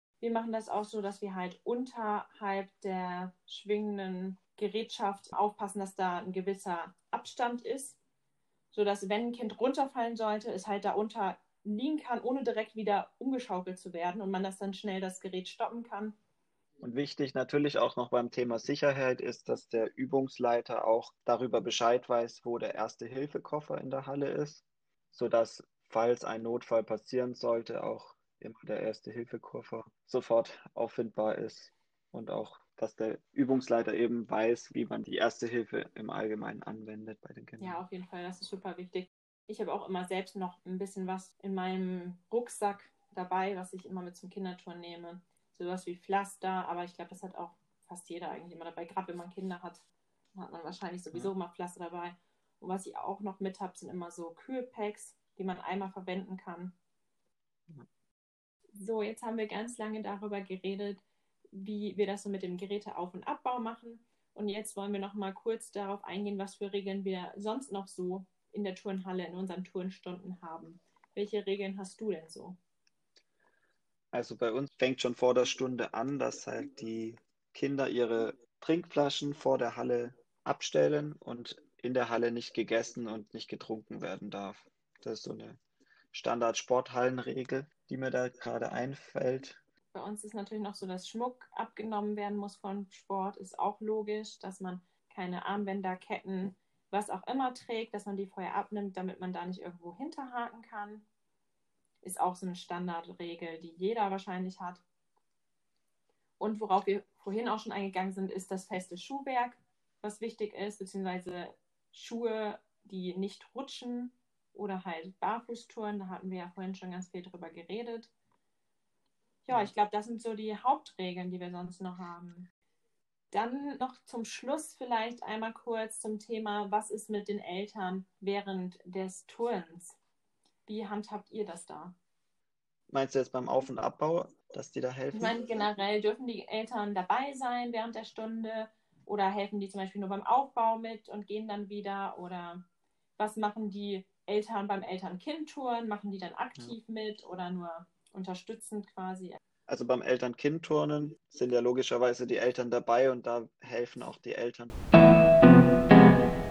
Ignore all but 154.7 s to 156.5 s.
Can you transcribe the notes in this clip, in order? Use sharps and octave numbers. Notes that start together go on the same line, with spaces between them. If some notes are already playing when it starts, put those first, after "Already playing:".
A2 E3 B3 E5
C3 F3 B3
F2 C3 G#3 B3